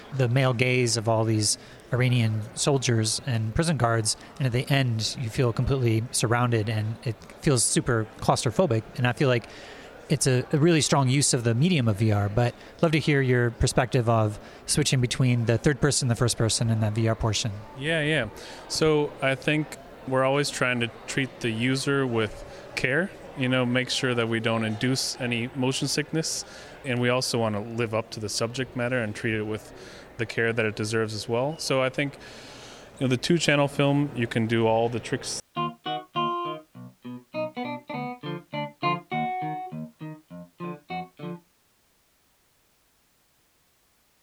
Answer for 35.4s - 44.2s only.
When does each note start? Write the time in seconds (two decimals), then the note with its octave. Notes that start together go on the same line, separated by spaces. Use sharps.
35.56 D#2 F4
35.86 D#3 F#4
36.15 D#2 F4
36.45 D#3
36.75 B1
37.05 B2
37.34 B1 D#4
37.57 B3
37.64 B2 D4
37.90 D4
37.93 D2 B3
38.23 D3 F3
38.53 D2 D4
38.82 D3 F3 F4
39.12 D#2 F#4
39.42 D#3
39.72 D#2
40.01 D#3
40.31 F2
40.60 D3 F3
40.90 F2 F#4
41.19 D3 F3